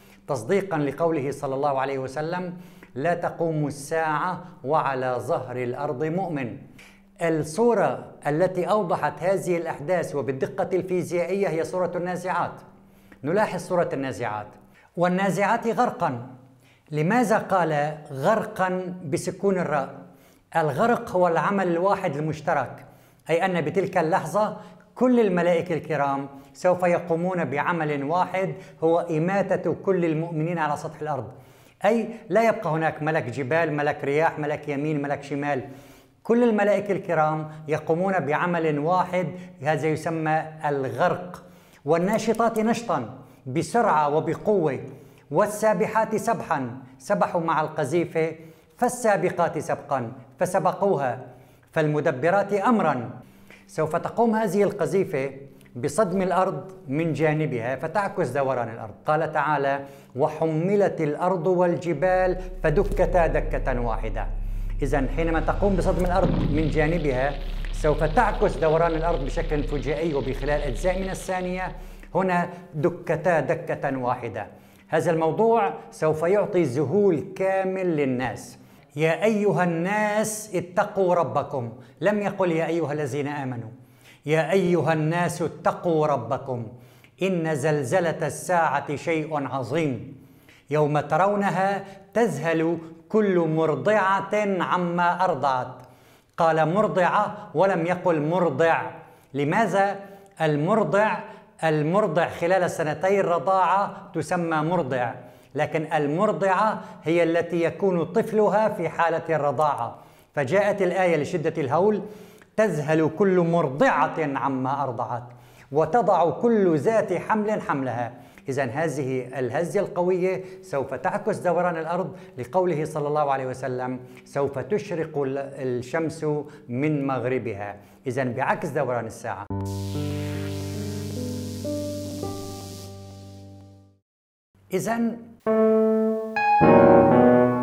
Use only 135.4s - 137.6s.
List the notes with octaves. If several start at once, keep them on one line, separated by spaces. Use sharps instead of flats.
A3
G#5
E2 A#2 D#3 F#3
B2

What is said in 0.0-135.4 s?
تصديقا لقوله صلى الله عليه وسلم لا تقوم الساعة وعلى ظهر الأرض مؤمن. الصورة التي أوضحت هذه الأحداث وبالدقة الفيزيائية هي صورة النازعات. نلاحظ صورة النازعات. والنازعات غرقا. لماذا قال غرقا بسكون الراء؟ الغرق هو العمل الواحد المشترك أي أن بتلك اللحظة كل الملائكة الكرام سوف يقومون بعمل واحد هو إماتة كل المؤمنين على سطح الأرض. أي لا يبقى هناك ملك جبال ملك رياح ملك يمين ملك شمال. كل الملائكة الكرام يقومون بعمل واحد هذا يسمى الغرق. والناشطات نشطا بسرعة وبقوة. والسابحات سبحا سبحوا مع القذيفة فالسابقات سبقا فسبقوها. فالمدبرات أمرا. سوف تقوم هذه القذيفة بصدم الأرض من جانبها فتعكس دوران الأرض. قال تعالى وحملت الأرض والجبال فدكتا دكة واحدة. إذا حينما تقوم بصدم الأرض من جانبها سوف تعكس دوران الأرض بشكل فجائي وبخلال أجزاء من الثانية. هنا دكتا دكة واحدة. هذا الموضوع سوف يعطي ذهول كامل للناس. يا أيها الناس اتقوا ربكم. لم يقل يا أيها الذين آمنوا. يا أيها الناس اتقوا ربكم. إن زلزلة الساعة شيء عظيم. يوم ترونها تذهل كل مرضعة عما أرضعت. قال مرضعه ولم يقل مرضع. لماذا؟ المرضع المرضع خلال سنتي الرضاعة تسمى مرضع. لكن المرضعة هي التي يكون طفلها في حالة الرضاعة. فجاءت الآية لشدة الهول تذهل كل مرضعة عما أرضعت وتضع كل ذات حمل حملها. إذا هذه الهزة القوية سوف تعكس دوران الأرض لقوله صلى الله عليه وسلم سوف تشرق الشمس من مغربها. إذا بعكس دوران الساعة. إذا